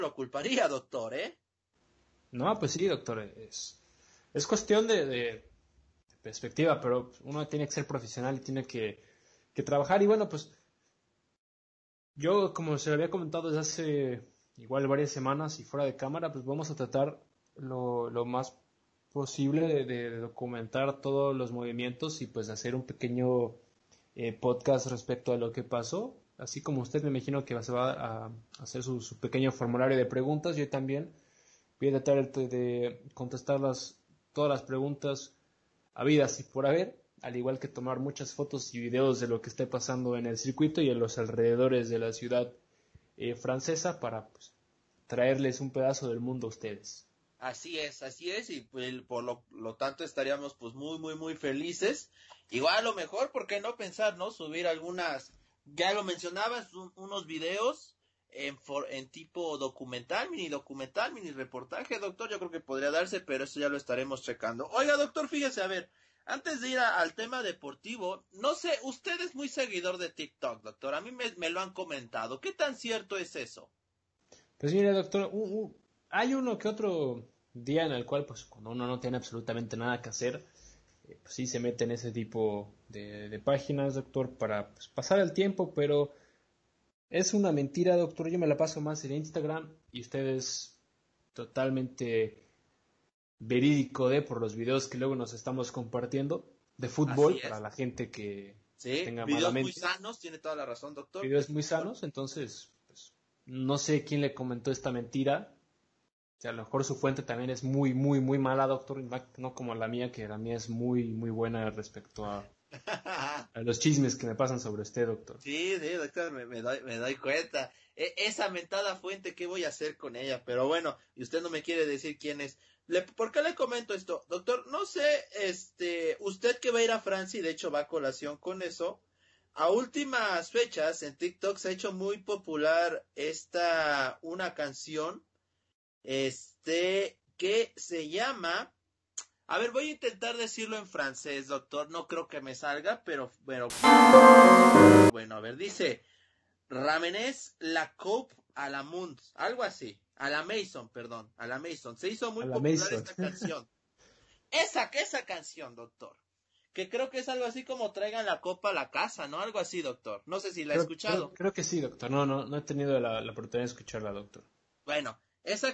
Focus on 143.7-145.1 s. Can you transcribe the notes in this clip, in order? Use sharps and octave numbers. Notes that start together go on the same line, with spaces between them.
C#3 A#3 B3 D4 A4 C6
C5 D6
F#3
G#2 F#3 G3 D#4 B4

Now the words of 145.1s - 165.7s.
bueno, a ver, dice, Ramenes la coupe a la Mund, algo así, a la Mason, perdón, a la Mason, se hizo muy popular esta canción. esa, esa canción, doctor que creo que es algo así como traigan la copa a la casa, ¿no? Algo así, doctor. No sé si la he escuchado. Creo, que sí, doctor. No, no, no he tenido la, la, oportunidad de escucharla, doctor. Bueno, esa